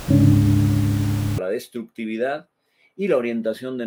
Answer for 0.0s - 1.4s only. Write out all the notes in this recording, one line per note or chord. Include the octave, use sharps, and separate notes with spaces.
D2 G#2 C#3 G#3 C#4 D4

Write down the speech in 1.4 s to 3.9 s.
la destructividad y la orientación de